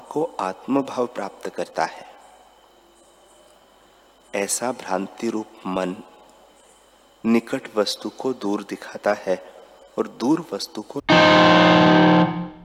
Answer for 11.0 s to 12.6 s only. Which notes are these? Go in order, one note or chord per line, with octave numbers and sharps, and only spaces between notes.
F3 D#4